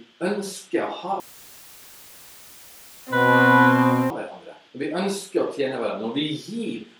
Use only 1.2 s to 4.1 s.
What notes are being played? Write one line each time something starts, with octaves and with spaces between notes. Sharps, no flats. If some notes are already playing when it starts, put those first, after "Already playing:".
B2 C4 B4